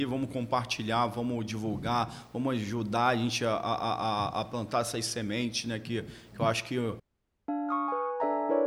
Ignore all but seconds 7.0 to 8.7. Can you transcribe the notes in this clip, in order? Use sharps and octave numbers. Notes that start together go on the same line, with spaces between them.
D4 F5
C#6 D#6 F6
B4 G#5
D4 A4 D5 E5 G#5 A#5
D4 E4 A#4 B4 C#5 D5